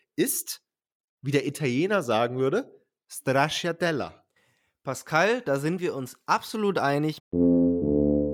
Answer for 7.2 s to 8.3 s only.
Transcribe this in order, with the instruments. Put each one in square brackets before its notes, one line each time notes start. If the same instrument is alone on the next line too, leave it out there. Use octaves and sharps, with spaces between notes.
[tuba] F2
D2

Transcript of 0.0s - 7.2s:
ist, wie der Italiener sagen würde, Stracciatella. Pascal, da sind wir uns absolut einig.